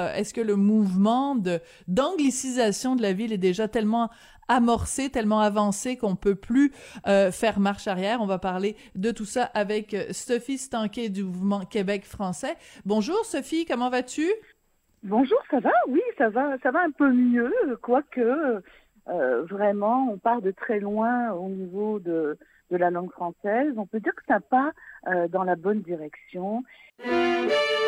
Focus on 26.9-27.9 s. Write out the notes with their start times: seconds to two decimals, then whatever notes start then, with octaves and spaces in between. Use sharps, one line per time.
27.04 B3 F4
27.48 A4 D5